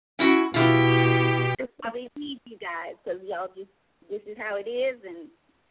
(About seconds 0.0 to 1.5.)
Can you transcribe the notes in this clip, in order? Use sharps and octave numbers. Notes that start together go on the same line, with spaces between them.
C#4 E4 F#4
B2 E4 F4 G4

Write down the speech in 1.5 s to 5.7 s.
That's why we need you guys because y'all just this is how it is and